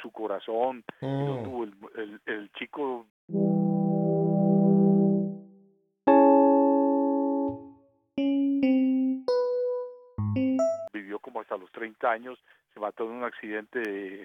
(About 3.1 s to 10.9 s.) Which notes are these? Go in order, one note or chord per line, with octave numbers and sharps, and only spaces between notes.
E3 G3
C#4 E4 G#4 C#5 G#5 A5
C#4
C4
B4
G#2
C4
E5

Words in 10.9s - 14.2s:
vivió como hasta los 30 años, se mató en un accidente,